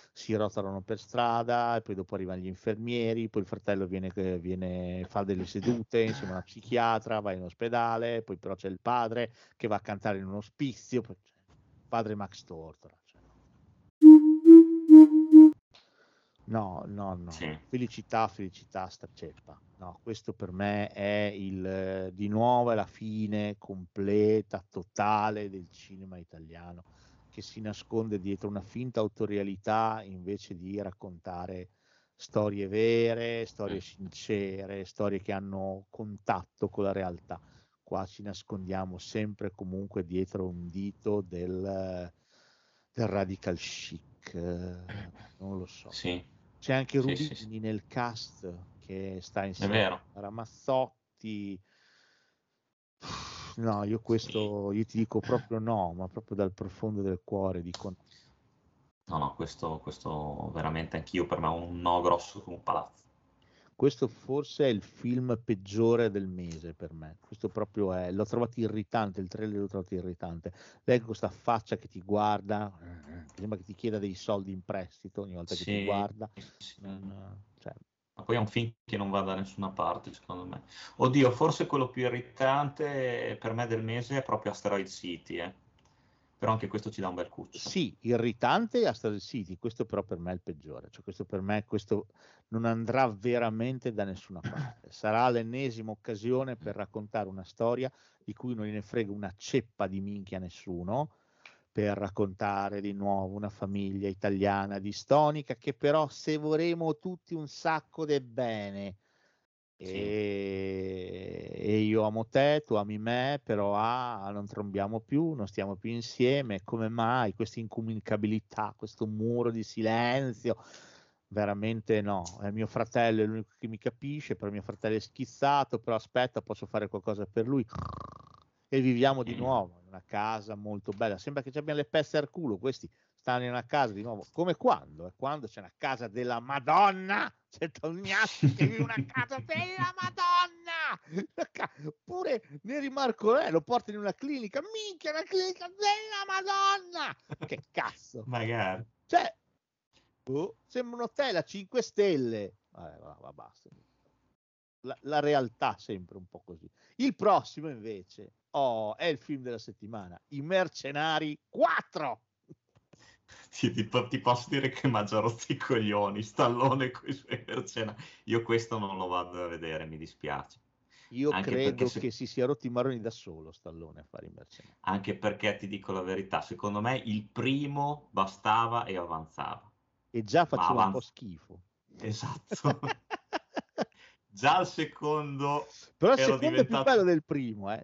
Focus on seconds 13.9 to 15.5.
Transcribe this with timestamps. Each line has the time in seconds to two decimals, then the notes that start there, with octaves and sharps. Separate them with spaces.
14.03 D#4
14.46 E4
14.90 D#4
15.33 D#4